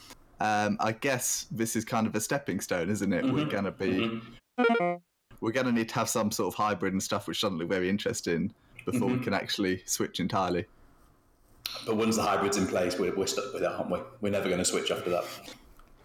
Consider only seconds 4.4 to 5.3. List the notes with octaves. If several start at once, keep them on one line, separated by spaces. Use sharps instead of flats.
B3
A#4
A#3
A#4
F3